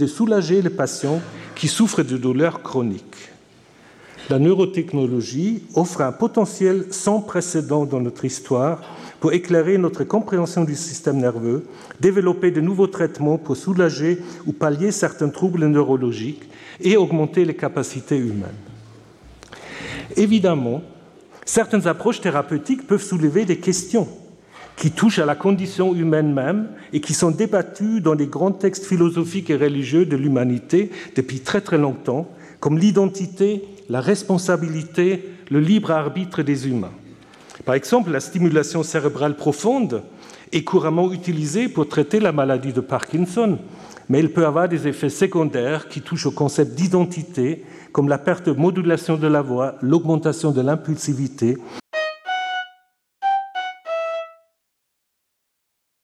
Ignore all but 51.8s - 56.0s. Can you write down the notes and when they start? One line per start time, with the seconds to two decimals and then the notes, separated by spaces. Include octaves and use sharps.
51.94 D#5
52.26 F#5
53.22 G5
53.55 F#5
53.86 E5